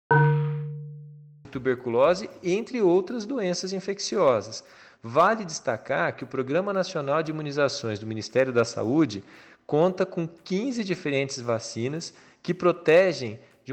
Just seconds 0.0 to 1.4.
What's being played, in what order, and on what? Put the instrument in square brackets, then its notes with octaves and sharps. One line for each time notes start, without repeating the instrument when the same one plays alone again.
[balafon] D3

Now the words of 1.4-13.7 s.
tuberculose, entre outras doenças infecciosas. Vale destacar que o Programa Nacional de Imunizações do Ministério da Saúde conta com 15 diferentes vacinas que protegem, de